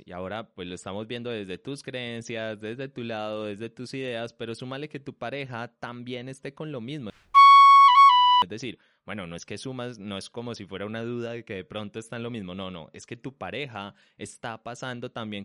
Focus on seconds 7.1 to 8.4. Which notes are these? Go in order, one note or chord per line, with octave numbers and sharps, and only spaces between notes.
C#6
B5
C#6
B5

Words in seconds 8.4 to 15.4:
Es decir, bueno, no es que sumas, no es como si fuera una duda de que de pronto están lo mismo, no, no, es que tu pareja está pasando también